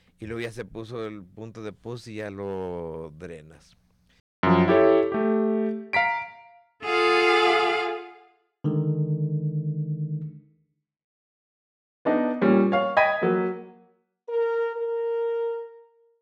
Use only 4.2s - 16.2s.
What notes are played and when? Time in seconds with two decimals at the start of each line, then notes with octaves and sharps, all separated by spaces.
4.43 F#2 F3
4.68 E4 G4 A4 C#5
5.12 A3 G4
5.93 F5 A#5 B6 D7
6.84 F4 G#4 A4 F5 F#5
8.64 D3 D#3 G#3
12.05 B3 D4 D#4
12.41 A#2 G3 C#4
12.72 C#5 F5
12.97 D#5 G5 B5 G#6 B6 D#7
13.21 F#3 A#3
14.29 A#4
14.76 A#4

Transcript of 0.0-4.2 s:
y luego ya se puso el punto de pus y ya lo drenas.